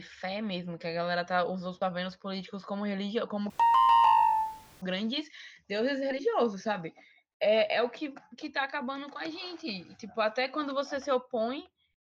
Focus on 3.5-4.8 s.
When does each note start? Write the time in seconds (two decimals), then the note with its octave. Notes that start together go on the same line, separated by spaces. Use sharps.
3.60 A#5
3.74 C6
3.89 A#5
4.04 A5